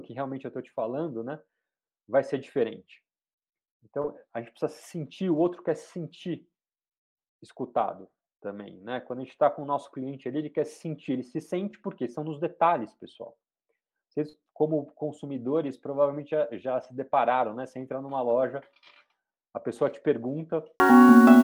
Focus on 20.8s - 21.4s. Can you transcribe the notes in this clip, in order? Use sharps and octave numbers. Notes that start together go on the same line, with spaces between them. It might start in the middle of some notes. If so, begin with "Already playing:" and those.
Already playing: C#4 F#4 A#4
B3
A#3
B3 E5